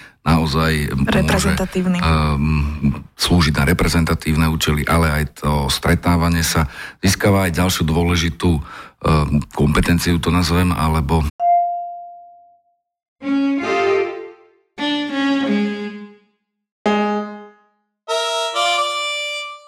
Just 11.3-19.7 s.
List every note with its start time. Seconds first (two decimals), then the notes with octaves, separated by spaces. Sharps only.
11.40 F5
13.24 C#4
13.62 F4 G4 A4 D#5
14.78 D4
15.12 C#4
15.47 G#3
16.86 G#3
18.09 A#4 E5
18.55 F4 D5
18.78 D5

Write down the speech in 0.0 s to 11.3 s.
naozaj. Môže, um, slúžiť na reprezentatívne účely, ale aj to stretávanie sa získava aj ďalšiu dôležitú um, kompetenciu, to nazvem, alebo